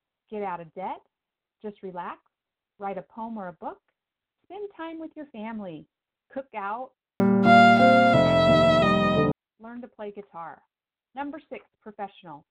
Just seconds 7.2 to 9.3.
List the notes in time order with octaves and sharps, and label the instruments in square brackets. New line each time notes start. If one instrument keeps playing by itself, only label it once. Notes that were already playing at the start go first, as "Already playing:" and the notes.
Already playing: [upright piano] A#2 G3
[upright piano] A#2 [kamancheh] F5
[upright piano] C4 [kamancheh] F5
[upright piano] F1 [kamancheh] E5
[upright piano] D#2
[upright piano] G3 [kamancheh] D#5
[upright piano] D3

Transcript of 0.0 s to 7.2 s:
get out of debt, just relax, write a poem or a book, spend time with your family, cook out,